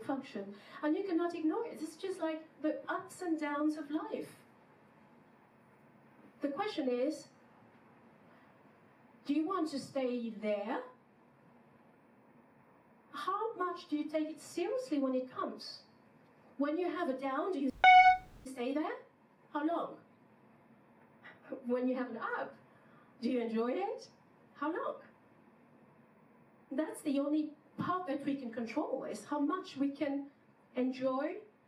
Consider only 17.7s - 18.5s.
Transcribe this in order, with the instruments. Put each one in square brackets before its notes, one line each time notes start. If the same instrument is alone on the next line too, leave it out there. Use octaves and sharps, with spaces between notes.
[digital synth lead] F#5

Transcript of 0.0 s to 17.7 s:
functions. And you cannot ignore it. It's just like the ups and downs of life. The question is do you want to stay there? How much do you take it seriously when it comes? When you have a down, do you